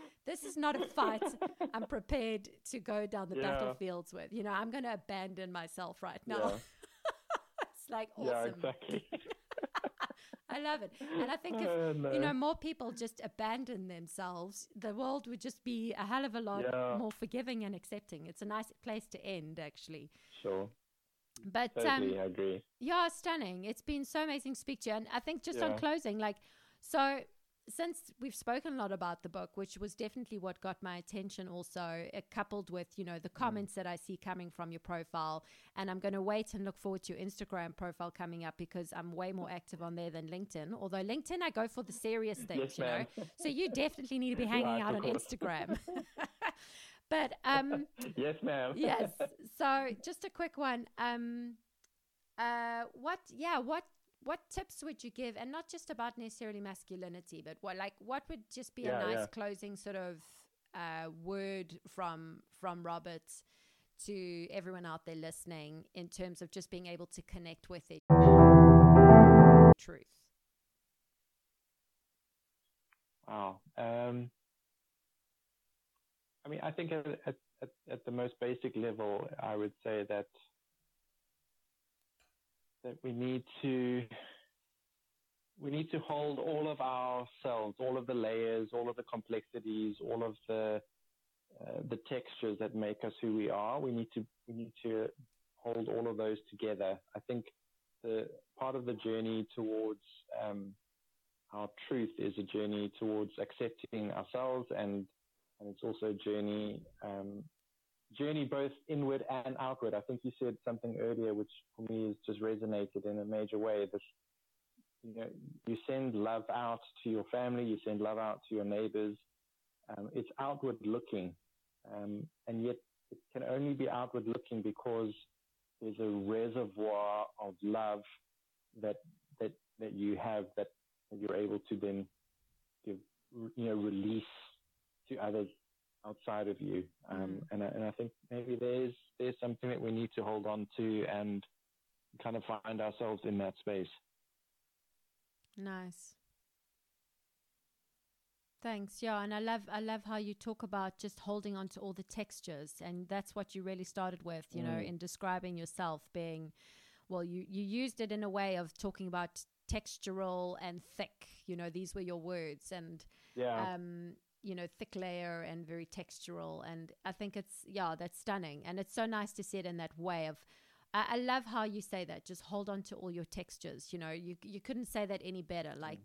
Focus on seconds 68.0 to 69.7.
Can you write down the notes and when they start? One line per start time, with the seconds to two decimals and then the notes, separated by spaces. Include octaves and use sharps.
68.10 E2
68.24 C3
68.38 E3
68.52 E2
68.66 C3
68.80 E2
68.95 C3
69.09 A3
69.24 A3
69.38 E2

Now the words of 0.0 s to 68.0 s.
this is not a fight i'm prepared to go down the battlefields with you know i'm going to abandon myself right now Yeah. like Yeah, awesome exactly. I love it. And I think if Oh, no. you know more people just abandon themselves, the world would just be a hell of a lot Yeah. more forgiving and accepting. It's a nice place to end actually. sure. But Totally, um I agree. yeah, stunning. It's been so amazing to speak to you. And I think just on closing, like so since we've spoken a lot about the book, which was definitely what got my attention, also uh, coupled with you know the mm. comments mm. that I see coming from your profile, and I'm going to wait and look forward to your Instagram profile coming up because I'm way more active on there than LinkedIn. Although LinkedIn, I go for the serious things, yes, you know. so you definitely need to be hanging right, out on course. Instagram. but um, yes, ma'am. yes. So just a quick one. Um, uh, what? Yeah, what? What tips would you give and not just about necessarily masculinity but what like what would just be yeah, a nice yeah. closing sort of uh, word from from robert to everyone out there listening in terms of just being able to connect with their